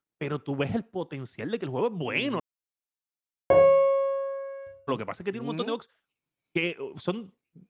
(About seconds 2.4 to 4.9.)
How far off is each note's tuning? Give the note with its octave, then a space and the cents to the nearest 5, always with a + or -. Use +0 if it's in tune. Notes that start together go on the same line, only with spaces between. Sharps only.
C#5 -25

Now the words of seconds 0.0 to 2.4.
pero tú ves el potencial de que el juego es bueno.